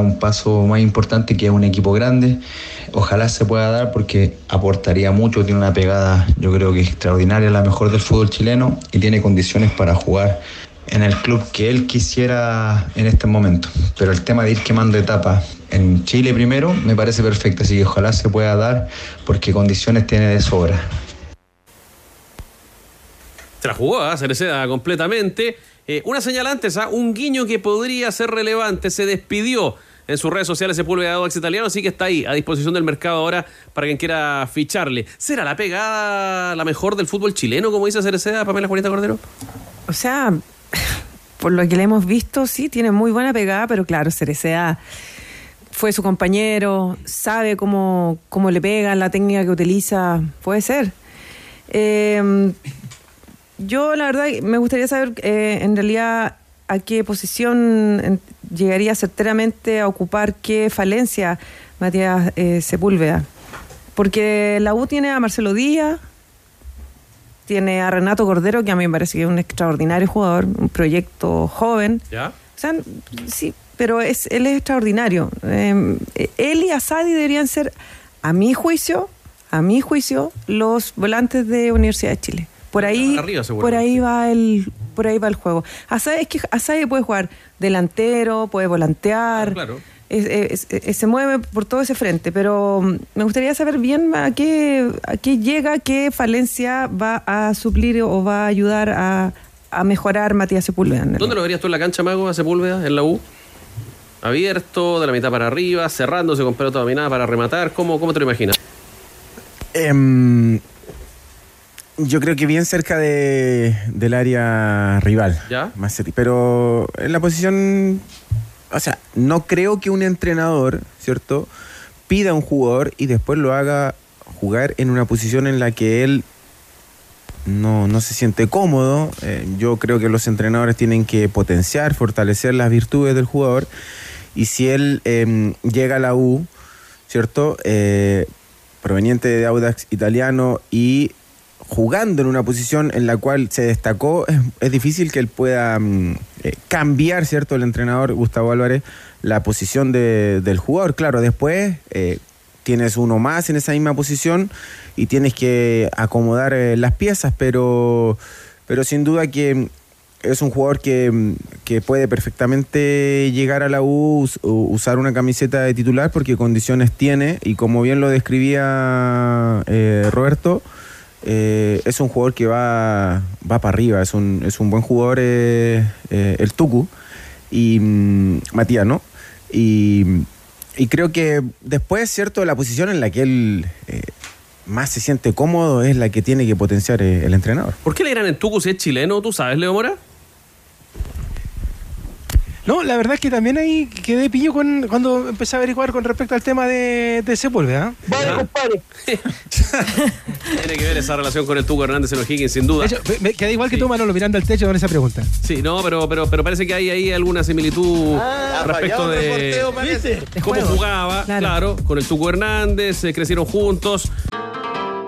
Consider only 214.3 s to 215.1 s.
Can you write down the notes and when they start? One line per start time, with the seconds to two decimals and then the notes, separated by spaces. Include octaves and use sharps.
214.32 A2 A#3
214.54 A2 C4
214.64 A#3
214.74 G3 E4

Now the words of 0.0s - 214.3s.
un paso más importante que es un equipo grande. Ojalá se pueda dar porque aportaría mucho, tiene una pegada yo creo que extraordinaria, la mejor del fútbol chileno y tiene condiciones para jugar en el club que él quisiera en este momento. Pero el tema de ir quemando etapas en Chile primero, me parece perfecta, así que ojalá se pueda dar porque condiciones tiene de sobra. Se la jugó a Cereceda completamente. Eh, una señal antes, ¿ah? un guiño que podría ser relevante. Se despidió en sus redes sociales Sepúlveda de ex italiano, así que está ahí a disposición del mercado ahora para quien quiera ficharle. ¿Será la pegada la mejor del fútbol chileno, como dice Cereceda, Pamela Juanita Cordero? O sea, por lo que le hemos visto, sí, tiene muy buena pegada, pero claro, Cereceda fue su compañero, sabe cómo, cómo le pega, la técnica que utiliza, puede ser. Eh, yo, la verdad, me gustaría saber eh, en realidad a qué posición llegaría certeramente a ocupar qué falencia Matías eh, Sepúlveda. Porque la U tiene a Marcelo Díaz, tiene a Renato Cordero, que a mí me parece que es un extraordinario jugador, un proyecto joven. ¿Ya? O sea, sí, pero es, él es extraordinario. Eh, él y Asadi deberían ser, a mi juicio, a mi juicio, los volantes de Universidad de Chile. Por ahí, Arriba, por ahí va el, por ahí va el juego. Asadi, es que Asadi puede jugar delantero, puede volantear. Claro. es- es- es- se mueve por todo ese frente, pero mm, me gustaría saber bien a qué, a qué llega, qué falencia va a suplir o va a ayudar a, a mejorar Matías Sepúlveda. ¿Dónde lo verías tú en la cancha, Mago, a Sepúlveda, en la U? Abierto, de la mitad para arriba, cerrándose con pelota dominada para rematar. ¿Cómo, cómo te lo imaginas? Em, yo creo que bien cerca de, del área rival. ¿Ya? Macetti. Pero en la posición. O sea, no creo que un entrenador, ¿cierto? Pida a un jugador y después lo haga jugar en una posición en la que él no, no se siente cómodo. Eh, yo creo que los entrenadores tienen que potenciar, fortalecer las virtudes del jugador. Y si él em, llega a la U, ¿cierto? Eh, proveniente de Audax italiano y jugando en una posición en la cual se destacó, es, difícil que él pueda mm, eh, cambiar, ¿cierto? El entrenador Gustavo Álvarez, la posición de- del jugador. Claro, después eh, tienes uno más en esa misma posición y tienes que acomodar eh, las piezas, pero, pero sin duda que es un jugador que, mm, que puede perfectamente llegar a la u- usar una camiseta de titular porque condiciones tiene y como bien lo describía eh, Roberto, eh, es un jugador que va, va para arriba, es un, es un buen jugador eh, eh, el Tucu y mm, Matías, ¿no? Y, y creo que después, ¿cierto? La posición en la que él más se siente cómodo es la que tiene que potenciar el entrenador. ¿Por qué le dirán en Tucu si es chileno? ¿Tú sabes, Leo Mora? No, la verdad es que también ahí quedé pillo con, cuando empecé a averiguar con respecto al tema de, de Sepúlveda. Vale, compadre. Tiene que ver esa relación con el Tuco Hernández en O'Higgins, sin duda. De hecho, me- me queda igual que tú, Manolo, mirando al techo con esa pregunta. Sí, no, pero, pero, pero parece que hay ahí alguna similitud respecto de cómo jugaba, claro. con el Tuco Hernández, eh, crecieron juntos.